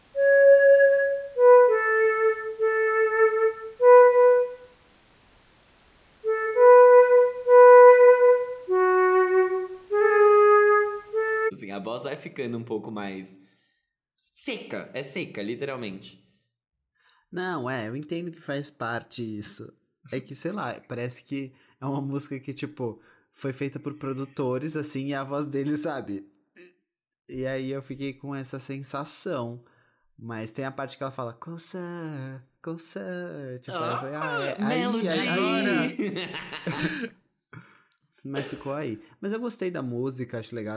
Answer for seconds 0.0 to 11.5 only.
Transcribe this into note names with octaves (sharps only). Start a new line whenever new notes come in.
C#5
B4
A4
A4
B4
B4
A4
B4
B4
F#4
G#4
A4
G#4
A4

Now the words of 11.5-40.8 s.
assim. A voz vai ficando um pouco mais seca. É seca, literalmente. Não, é, eu entendo que faz parte isso. É que, sei lá, parece que é uma música que, tipo, foi feita por produtores, assim, e a voz deles, sabe? E aí eu fiquei com essa sensação. Mas tem a parte que ela fala, closer, closer. Tipo, Ah, ela fala, ah, é, aí, Melody! aí, agora. Mas ficou aí. Mas eu gostei da música, acho legal.